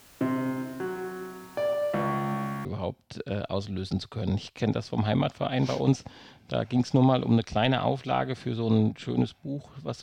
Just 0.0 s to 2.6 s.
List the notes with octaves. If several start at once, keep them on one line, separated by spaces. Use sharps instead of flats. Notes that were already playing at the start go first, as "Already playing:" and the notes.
C3
F#3
D5
C#2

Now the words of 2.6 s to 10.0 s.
überhaupt äh, auslösen zu können. Ich kenne das vom Heimatverein bei uns. Da ging es nur mal um eine kleine Auflage für so ein schönes Buch, was